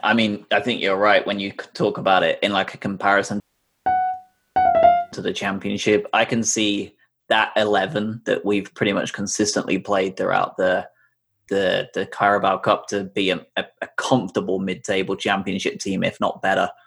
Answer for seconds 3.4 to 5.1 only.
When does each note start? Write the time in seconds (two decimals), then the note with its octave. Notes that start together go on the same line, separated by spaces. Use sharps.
3.86 F#5
4.56 F#5
4.65 F5
4.75 E5
4.83 F5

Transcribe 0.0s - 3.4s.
I mean, I think you're right when you talk about it in like a comparison